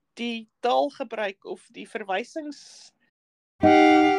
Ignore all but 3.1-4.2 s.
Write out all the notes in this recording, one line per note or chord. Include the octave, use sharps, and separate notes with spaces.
D#4 G4 F5 F#5